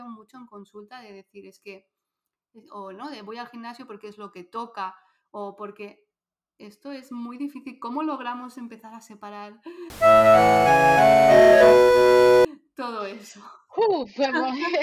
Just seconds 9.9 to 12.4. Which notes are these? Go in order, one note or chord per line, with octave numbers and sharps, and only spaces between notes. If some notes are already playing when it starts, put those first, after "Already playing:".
A2 E5
E5
E3 F#5
C#3 G#5
A3 F#5
B2 D#5
C#5
B2 B4
B2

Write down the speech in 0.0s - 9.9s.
mucho en consulta de decir, es que, o no, de voy al gimnasio porque es lo que toca o porque esto es muy difícil. ¿Cómo logramos empezar a separar